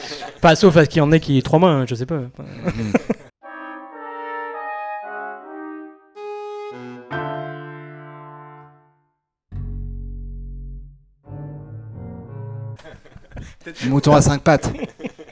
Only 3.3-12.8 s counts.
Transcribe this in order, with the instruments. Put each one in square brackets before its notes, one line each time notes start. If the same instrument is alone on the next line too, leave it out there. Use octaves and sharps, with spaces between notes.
[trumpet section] C4 D#4 E4 C#5 D5 G5
D4 A4 A#4 G5 A#5
D#5 G#5
G#3 C#4 F#4 G#4 E5 F#5
D#4 G4
[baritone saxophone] G#4
B2
[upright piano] D3 F4 E5 G6
[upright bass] F#1 C#3
[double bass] G#1 D3
A2
F1 A#3
A2 C#3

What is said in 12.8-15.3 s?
Mouton à 5 pattes.